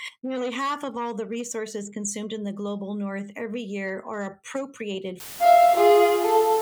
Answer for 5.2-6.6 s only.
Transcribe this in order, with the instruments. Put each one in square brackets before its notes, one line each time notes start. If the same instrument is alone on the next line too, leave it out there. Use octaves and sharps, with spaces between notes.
[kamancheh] E5 F5
F4 G#4
A4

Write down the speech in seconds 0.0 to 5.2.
Nearly half of all the resources consumed in the global north every year are appropriated